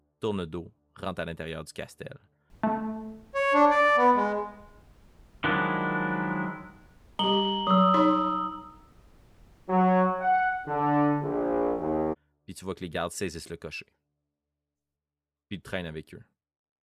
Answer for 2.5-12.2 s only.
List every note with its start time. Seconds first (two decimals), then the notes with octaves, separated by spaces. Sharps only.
2.63 A3
3.35 C#5
3.54 D4
3.71 D5
3.97 B3
4.16 G#3
5.44 D#3 F3 F#3 G#3 D4 E4
7.19 G3 G4 A#5 F#7 G7
7.67 F#3 D#6 E6
7.94 D#4 C#5 C6
9.69 F#3
10.21 F#5
10.67 D3
11.22 A#1
11.80 D#2